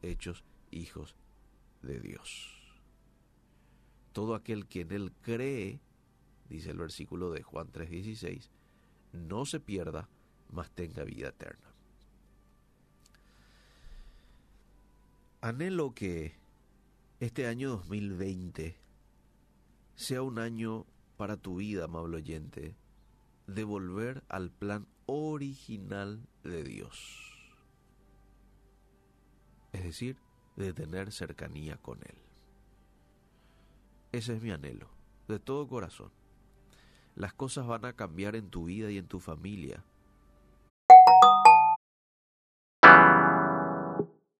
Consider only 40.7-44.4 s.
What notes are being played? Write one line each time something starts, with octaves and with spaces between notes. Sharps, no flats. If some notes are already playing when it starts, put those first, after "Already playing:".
F#5
A#5
D#6
A5
F#2 C#3 E3 G3 B3 F4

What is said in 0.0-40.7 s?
hechos hijos de Dios. Todo aquel que en él cree, dice el versículo de Juan 3.16, no se pierda, mas tenga vida eterna. Anhelo que este año 2020 sea un año para tu vida, amable oyente, de volver al plan original de Dios. Es decir, de tener cercanía con Él. Ese es mi anhelo, de todo corazón. Las cosas van a cambiar en tu vida y en tu familia